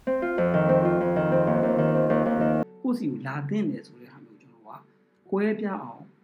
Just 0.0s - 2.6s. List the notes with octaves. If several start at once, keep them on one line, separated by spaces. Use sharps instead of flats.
C4
F4
F2
D#3
C4
F4
F2
D#3
C4
D#2
D#2
D#3
C4
D#2
D#2
D#3